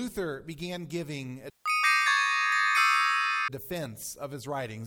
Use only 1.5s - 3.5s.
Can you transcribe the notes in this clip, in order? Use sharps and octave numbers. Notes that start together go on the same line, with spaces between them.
D#6 C#7 D#7
D6 G6 A#6 C7 C#7 D#7
C#6 G#6 A6
A#6
D#6 E6 G6 C7 C#7 D#7